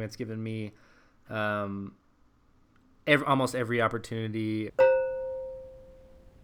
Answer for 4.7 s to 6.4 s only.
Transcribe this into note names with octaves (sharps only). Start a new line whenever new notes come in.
C5 A#5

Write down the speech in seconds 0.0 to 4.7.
It's given me um, every, almost every opportunity.